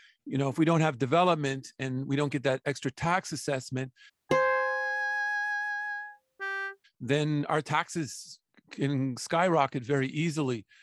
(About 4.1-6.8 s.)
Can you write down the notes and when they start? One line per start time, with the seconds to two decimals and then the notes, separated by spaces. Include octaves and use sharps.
4.31 C5 G#5
6.41 G4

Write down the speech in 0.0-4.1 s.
you know if we don't have development and we don't get that extra tax assessment